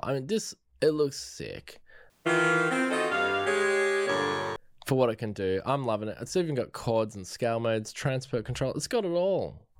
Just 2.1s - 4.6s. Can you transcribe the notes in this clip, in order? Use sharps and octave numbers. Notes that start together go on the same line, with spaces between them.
D#3 E3 F4
C4
F4 F#4 A4 D#5
G2 F5
G#3 G4 C#5
G2 A#2 D3 A#3 A4 C#5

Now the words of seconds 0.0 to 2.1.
I mean, this it looks sick